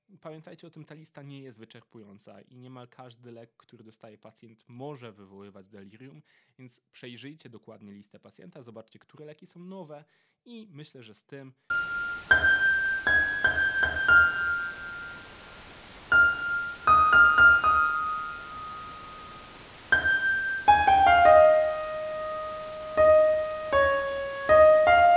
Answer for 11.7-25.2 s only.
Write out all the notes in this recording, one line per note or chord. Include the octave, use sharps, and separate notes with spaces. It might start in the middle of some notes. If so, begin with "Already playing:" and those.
Already playing: F6
G6
G#6
G6
G6
F6
F6
D#6
F6
F6
D#6
G6
G#5
G5
F5
D#5
D#5
C#5
D#5
F5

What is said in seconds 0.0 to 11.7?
Pamiętajcie o tym, ta lista nie jest wyczerpująca i niemal każdy lek, który dostaje pacjent, może wywoływać delirium, więc przejrzyjcie dokładnie listę pacjenta, zobaczcie, które leki są nowe i myślę, że z tym